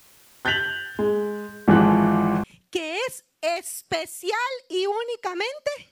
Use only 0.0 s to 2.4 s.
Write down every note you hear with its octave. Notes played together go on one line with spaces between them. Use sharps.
F#6 G6 A6 B6 F7 F#7
G#3
G#1 G#2 E3 F3 F#6